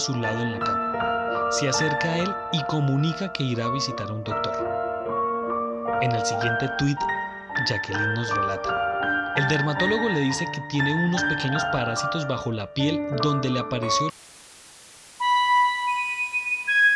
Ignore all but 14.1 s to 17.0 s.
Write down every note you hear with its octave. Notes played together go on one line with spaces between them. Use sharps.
B5
D#7
G#6